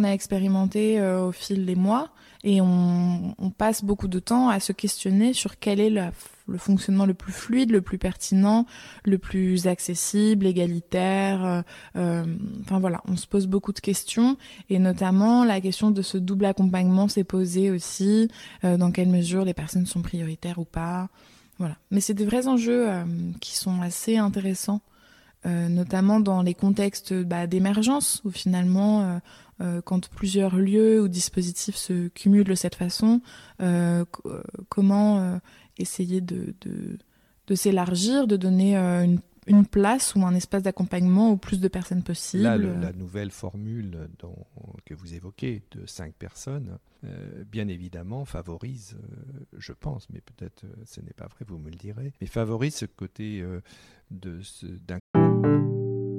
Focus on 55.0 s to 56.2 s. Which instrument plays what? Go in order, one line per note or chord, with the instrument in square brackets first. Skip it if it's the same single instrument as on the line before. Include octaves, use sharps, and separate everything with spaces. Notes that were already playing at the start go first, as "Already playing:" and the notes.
[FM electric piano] A#2 G3 D4 G4 [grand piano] E3
[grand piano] D3